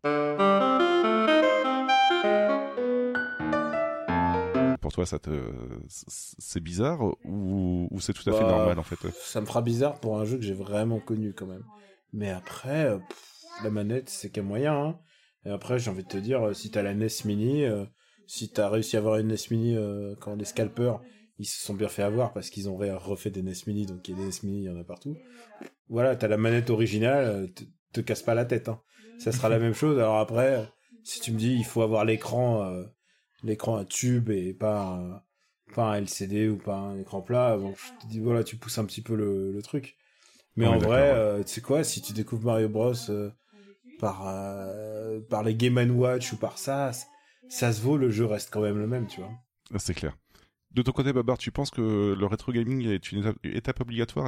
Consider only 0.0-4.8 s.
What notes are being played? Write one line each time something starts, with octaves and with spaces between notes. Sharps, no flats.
D3
G3
C4
F4
A3
D#4
C5
C4
G5
F4
G#3
C#4
B3
F#6
D#2
D5
E5
F2
A#4
C3